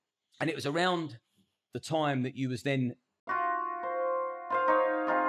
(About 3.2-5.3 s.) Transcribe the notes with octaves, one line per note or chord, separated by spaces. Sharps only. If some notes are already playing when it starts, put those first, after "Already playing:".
F4 F#4 F5
C5
F4 C5 F5
D#4 C#5
C4 D#4 F4 G#4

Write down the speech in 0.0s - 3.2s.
And it was around the time that you was then